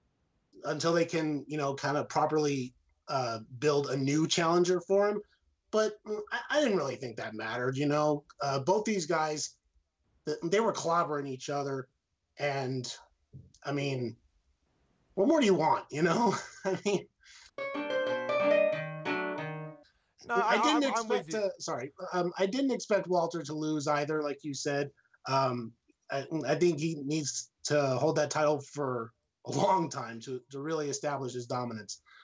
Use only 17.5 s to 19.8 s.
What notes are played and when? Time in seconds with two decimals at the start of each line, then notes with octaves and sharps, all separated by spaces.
17.58 C#5
17.74 G3 A#3 D4
17.90 C5
18.07 B2 C5
18.29 D5
18.40 G3 A#3 D4
18.51 D#5
18.72 D#3
19.05 F#3 A3 D4
19.38 D#3